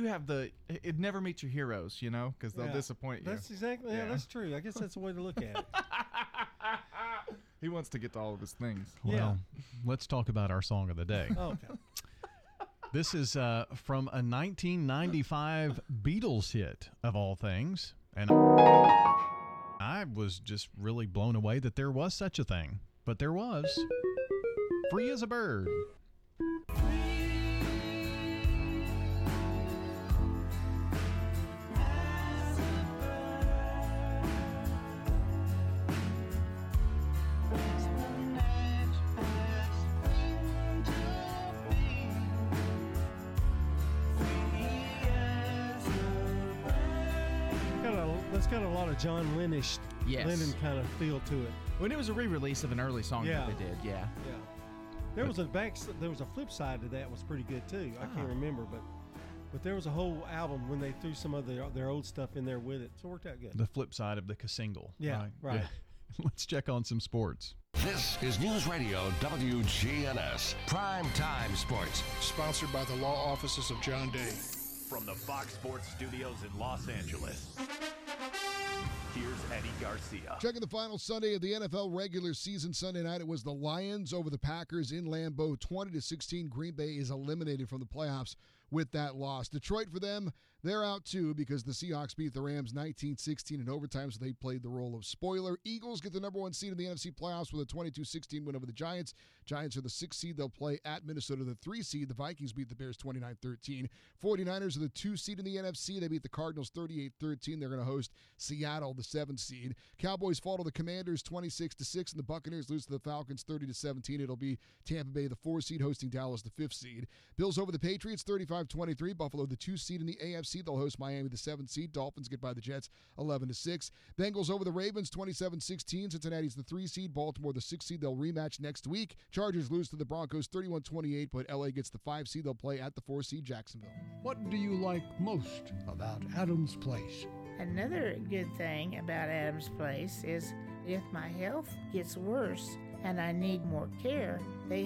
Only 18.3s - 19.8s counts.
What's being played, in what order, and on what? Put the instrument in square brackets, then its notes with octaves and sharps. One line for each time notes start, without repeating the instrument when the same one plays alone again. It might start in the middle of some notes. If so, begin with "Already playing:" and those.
Already playing: [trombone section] D#3 F#3 B3 D#4
[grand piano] G#5
A#5
G#5
G#5
A#5
C#6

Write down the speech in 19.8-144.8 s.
I was just really blown away that there was such a thing. But there was. Free as a bird. Got got a lot of John Lennish, Yes. Lennon kind of feel to it. When it was a re-release of an early song Yeah. that they did, yeah. Yeah. There was a back. There was a flip side to that was pretty good too. I Ah. can't remember, but but there was a whole album when they threw some of their their old stuff in there with it, so it worked out good. The flip side of the single. Yeah, right. Let's check on some sports. This is News Radio WGNS Prime Time Sports. Sponsored by the law offices of John Day. From the Fox Sports Studios in Los Angeles, here's Eddie Garcia. Checking the final Sunday of the NFL regular season Sunday night, it was the Lions over the Packers in Lambeau, 20 to 16. Green Bay is eliminated from the playoffs with that loss. Detroit for them, they're out too because the Seahawks beat the Rams 19-16 in overtime, so they played the role of spoiler. Eagles get the number one seed in the NFC playoffs with a 22-16 win over the Giants. Giants are the sixth seed. They'll play at Minnesota, the three seed. The Vikings beat the Bears 29-13. 49ers are the two seed in the NFC. They beat the Cardinals 38-13. They're going to host Seattle, the seventh seed. Cowboys fall to the Commanders 26 to 6, and the Buccaneers lose to the Falcons 30 to 17. It'll be Tampa Bay, the four seed, hosting Dallas, the fifth seed. Bills over the Patriots 35 23. Buffalo, the two seed in the AFC. They'll host Miami, the seven seed. Dolphins get by the Jets 11 to 6. Bengals over the Ravens 27 16. Cincinnati's the three seed. Baltimore, the six seed. They'll rematch next week. Chargers lose to the Broncos 31 28, but LA gets the five seed. They'll play at the four seed Jacksonville. What do you like most about Adams Place? Another good thing about Adams Place is if my health gets worse and I need more care, they